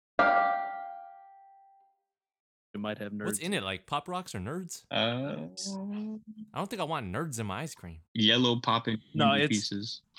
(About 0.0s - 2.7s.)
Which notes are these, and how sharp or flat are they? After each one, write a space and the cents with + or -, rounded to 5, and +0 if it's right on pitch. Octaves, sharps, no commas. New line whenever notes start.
G4 +0 F5 +0